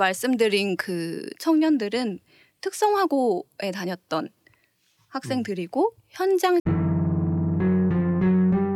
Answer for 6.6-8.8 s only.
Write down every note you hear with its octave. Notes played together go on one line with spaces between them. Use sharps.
F#2 D3 E3
F#3
F3
F#3
G3